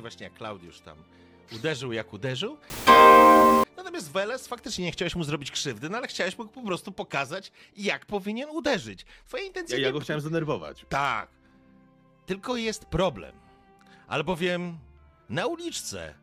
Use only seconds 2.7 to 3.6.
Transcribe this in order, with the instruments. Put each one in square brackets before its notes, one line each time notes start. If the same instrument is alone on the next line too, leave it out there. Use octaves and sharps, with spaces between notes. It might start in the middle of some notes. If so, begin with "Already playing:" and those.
[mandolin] A#3 D#4 G4 C5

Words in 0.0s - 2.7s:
właśnie jak Klaudiusz tam uderzył jak uderzył.